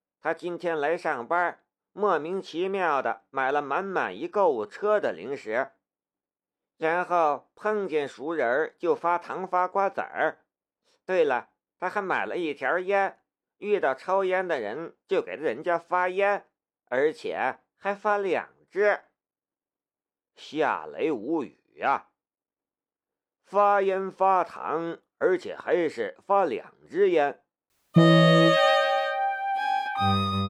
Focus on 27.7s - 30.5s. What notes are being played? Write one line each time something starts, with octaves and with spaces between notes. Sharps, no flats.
E3 C#5 D#5
G5
G#5
G2 D#6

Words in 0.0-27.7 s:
他今天来上班，莫名其妙的买了满满一购物车的零食，然后碰见熟人就发糖发瓜子儿。对了，他还买了一条烟，遇到抽烟的人就给人家发烟，而且还发两支。夏雷无语呀。发烟发糖，而且还是发两支烟，